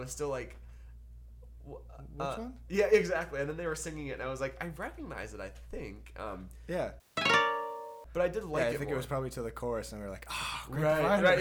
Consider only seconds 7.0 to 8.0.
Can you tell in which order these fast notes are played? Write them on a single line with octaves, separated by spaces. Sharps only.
E5 G#5 C#5 A#4 D5